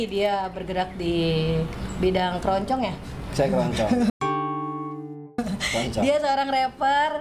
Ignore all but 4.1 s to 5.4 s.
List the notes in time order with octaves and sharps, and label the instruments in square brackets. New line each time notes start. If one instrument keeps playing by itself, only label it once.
[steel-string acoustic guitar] D3 [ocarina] D#4 [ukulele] G4 [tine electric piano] C#6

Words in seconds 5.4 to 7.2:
Keroncong. Dia seorang rapper.